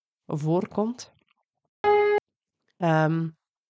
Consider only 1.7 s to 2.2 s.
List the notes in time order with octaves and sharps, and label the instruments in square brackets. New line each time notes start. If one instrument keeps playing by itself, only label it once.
[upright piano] G#4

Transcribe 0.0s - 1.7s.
voorkomt.